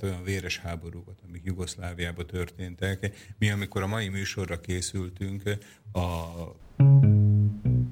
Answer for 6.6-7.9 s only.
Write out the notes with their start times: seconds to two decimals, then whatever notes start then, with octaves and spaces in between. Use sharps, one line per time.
6.80 C#3
7.03 G#2
7.65 B1